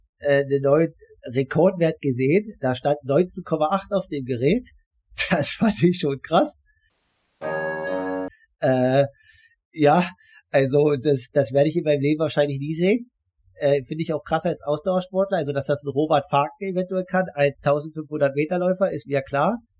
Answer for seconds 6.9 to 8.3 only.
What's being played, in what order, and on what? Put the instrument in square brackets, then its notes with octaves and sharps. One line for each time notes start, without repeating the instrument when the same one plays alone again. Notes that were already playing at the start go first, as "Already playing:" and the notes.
[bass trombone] D#2 [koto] D#3 F3 D#4 [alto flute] C#5
[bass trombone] F#2 [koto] D#5